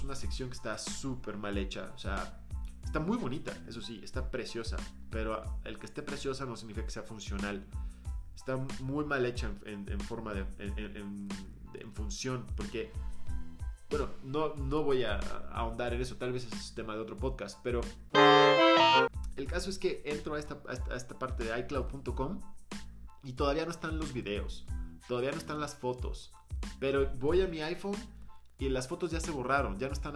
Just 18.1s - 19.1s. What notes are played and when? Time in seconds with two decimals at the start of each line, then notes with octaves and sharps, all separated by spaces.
18.15 D3 G#4 C5
18.57 E4
18.77 E5 A#5
18.93 C3 C4 A#4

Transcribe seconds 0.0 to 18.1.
una sección que está súper mal hecha, o sea, está muy bonita, eso sí, está preciosa, pero el que esté preciosa no significa que sea funcional. Está muy mal hecha en, forma de... En, función, porque bueno, no, no voy a ahondar en eso, tal vez es tema de otro podcast, pero